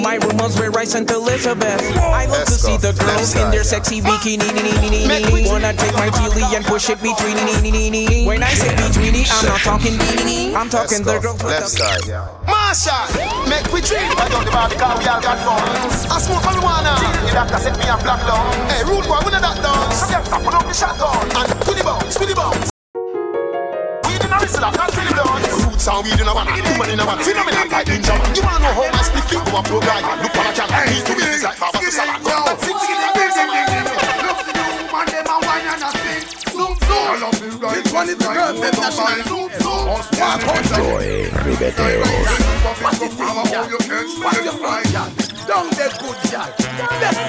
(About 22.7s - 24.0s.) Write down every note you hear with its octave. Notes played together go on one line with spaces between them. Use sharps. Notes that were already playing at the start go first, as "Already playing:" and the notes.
F#4 A#4
F4 G#4
A#4 C#5
C#5 F5
C5 D#5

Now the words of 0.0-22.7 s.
My room was where I sent Elizabeth I love to see the girls in their sexy bikini. Wanna take my chili and push it between. When I say between I'm not talking beanie I'm talking the girls with Left the side. Marshall, make we drink. I don't about the car, we all got fun. I smoke marijuana. The doctor set me a black down. Hey, rude boy, we know that down. So them stop, put up the shotgun. And to the bounce, to the bounce.